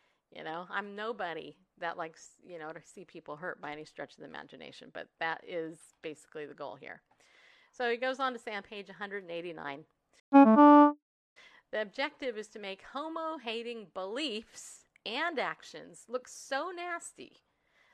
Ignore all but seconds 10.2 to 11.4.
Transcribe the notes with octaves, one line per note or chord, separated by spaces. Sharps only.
C#4
A3
D4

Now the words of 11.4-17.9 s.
the objective is to make homo hating beliefs and actions look so nasty